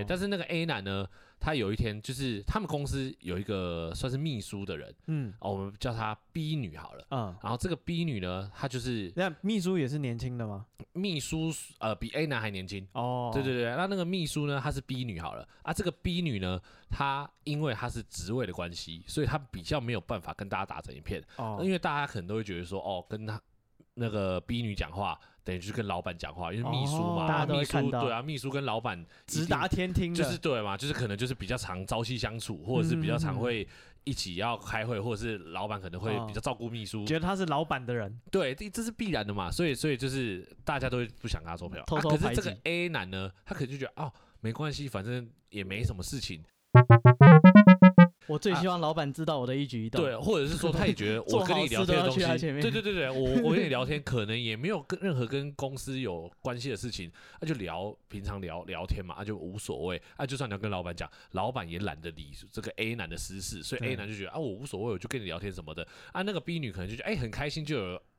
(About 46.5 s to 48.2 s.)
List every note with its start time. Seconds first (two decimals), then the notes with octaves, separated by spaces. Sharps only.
46.75 B2
46.90 A#2
47.05 B2
47.21 C#3
47.27 F3
47.32 D#3
47.44 F#3
47.55 G#3
47.67 F#3
47.82 F#3
47.98 F3